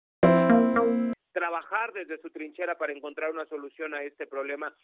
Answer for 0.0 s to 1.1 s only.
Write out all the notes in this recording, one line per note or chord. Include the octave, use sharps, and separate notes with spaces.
F3 C4 E4
A#3
A#3